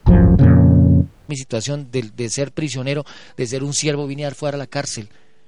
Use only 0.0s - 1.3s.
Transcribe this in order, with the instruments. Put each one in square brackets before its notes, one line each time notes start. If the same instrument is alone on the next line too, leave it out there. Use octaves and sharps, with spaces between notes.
[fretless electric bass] D1 G#1 F#2 F3
F2 A#2 C#3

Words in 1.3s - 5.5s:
mi situación de, ser prisionero, de ser un siervo, vine a fuera a la cárcel.